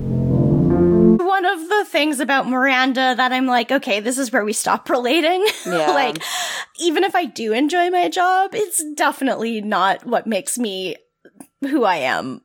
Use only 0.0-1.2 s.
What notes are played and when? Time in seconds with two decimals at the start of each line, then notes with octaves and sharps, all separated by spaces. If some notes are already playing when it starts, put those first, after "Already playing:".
Already playing: F1
0.10 C3
0.30 G1
0.51 F2
0.70 F3
0.91 A3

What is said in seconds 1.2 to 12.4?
one of the things about miranda that i'm like okay this is where we stop relating Yeah. like even if i do enjoy my job it's definitely not what makes me who i am